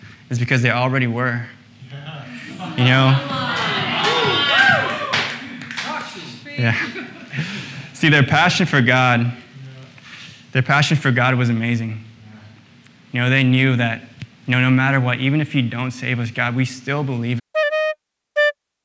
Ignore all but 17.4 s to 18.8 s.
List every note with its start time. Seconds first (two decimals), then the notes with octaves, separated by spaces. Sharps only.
17.55 D#5
17.63 D5
17.71 D#5
18.36 D5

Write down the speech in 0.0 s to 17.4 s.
is because they already were. You know? Yeah. See, their passion for God, their passion for God was amazing. You know, they knew that, you know, no matter what, even if you don't save us, God, we still believe